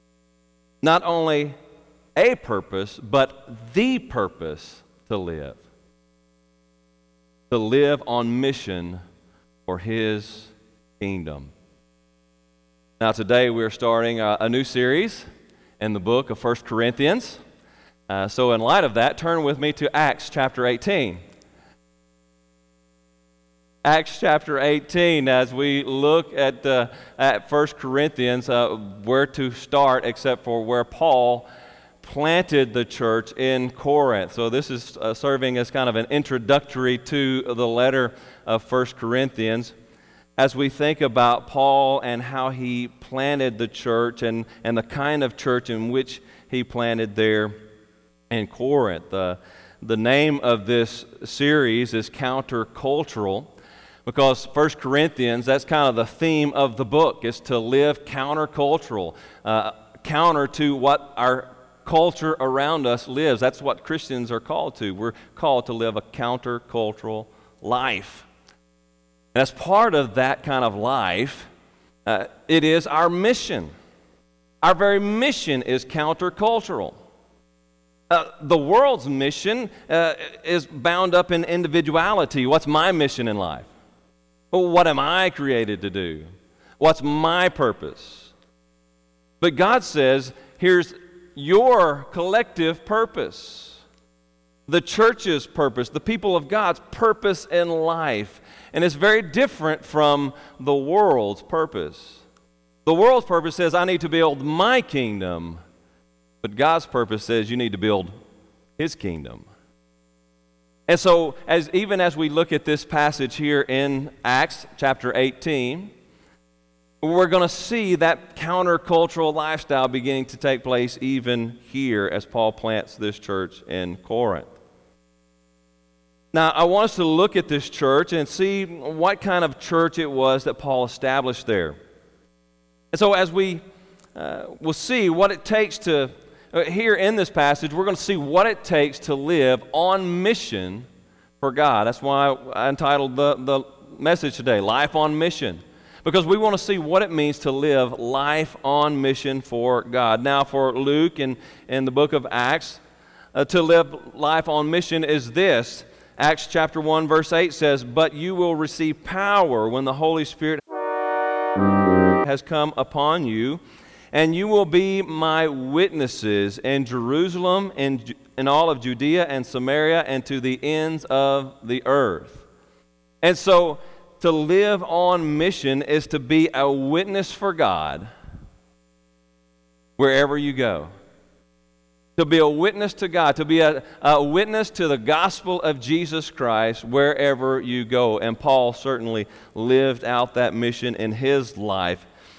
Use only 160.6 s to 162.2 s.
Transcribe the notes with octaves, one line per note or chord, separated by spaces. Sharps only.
D#4 F#4 A#4 D5 F#5
G2 C4 D#4 G4
F#2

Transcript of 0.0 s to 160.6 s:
Not only a purpose, but the purpose to live. To live on mission for His kingdom. Now, today we're starting a, a, new series in the book of 1 Corinthians. Uh, so, in light of that, turn with me to Acts chapter 18. Acts chapter 18, as we look at, uh, at 1 Corinthians, uh, where to start except for where Paul planted the church in Corinth. So, this is uh, serving as kind of an introductory to the letter of 1 Corinthians as we think about Paul and how he planted the church and, and the kind of church in which he planted there in Corinth. The, the name of this series is Countercultural because 1 Corinthians, that's kind of the theme of the book, is to live countercultural, uh, counter to what our culture around us lives. That's what Christians are called to. We're called to live a countercultural life. And as part of that kind of life, uh, it is our mission. Our very mission is countercultural. Uh, the world's mission uh, is bound up in individuality. What's my mission in life? What am I created to do? What's my purpose? But God says, here's your collective purpose, the church's purpose, the people of God's purpose in life. And it's very different from the world's purpose. The world's purpose says, I need to build my kingdom. But God's purpose says, you need to build his kingdom. And so, as, even as we look at this passage here in Acts chapter 18, we're going to see that countercultural lifestyle beginning to take place even here as Paul plants this church in Corinth. Now, I want us to look at this church and see what kind of church it was that Paul established there. And so, as we uh, will see what it takes to, uh, here in this passage, we're going to see what it takes to live on mission for God. That's why I entitled the, the message today, Life on Mission. Because we want to see what it means to live life on mission for God. Now, for Luke in, in the book of Acts, uh, to live life on mission is this Acts chapter 1, verse 8 says, But you will receive power when the Holy Spirit